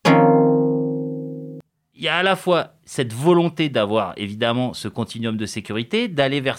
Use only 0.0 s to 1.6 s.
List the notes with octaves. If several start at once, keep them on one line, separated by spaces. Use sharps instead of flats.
D#3 F3 C4 C#4